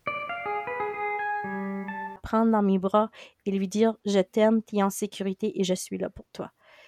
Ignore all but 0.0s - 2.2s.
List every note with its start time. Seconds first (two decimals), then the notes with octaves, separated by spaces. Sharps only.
0.07 D5
0.29 F5
0.46 G#4
0.67 B4
0.80 G#4
0.94 G#4
1.19 G#5
1.44 G3
1.88 A5